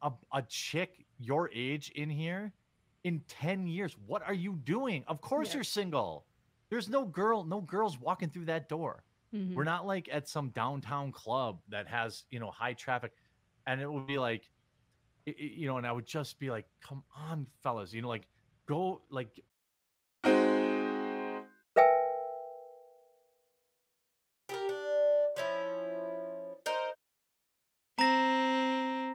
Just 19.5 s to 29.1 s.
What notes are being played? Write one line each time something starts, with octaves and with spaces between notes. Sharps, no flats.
G#3 C4 D#4 F#4
A#4 B4 E5 G5 G#5 E6
G4 G#4 A#4
D4
F3 C#4 E4
D#4 A#4 C5
C4 A#5 A#6